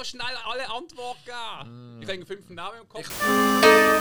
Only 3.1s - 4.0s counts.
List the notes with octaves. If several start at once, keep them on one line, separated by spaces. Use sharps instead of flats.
G#3 C4 D5
D#4 A4 D#5